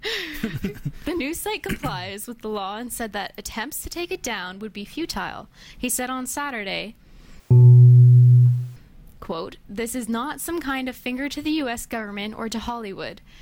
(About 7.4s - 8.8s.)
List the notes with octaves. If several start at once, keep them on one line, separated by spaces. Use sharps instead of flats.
B2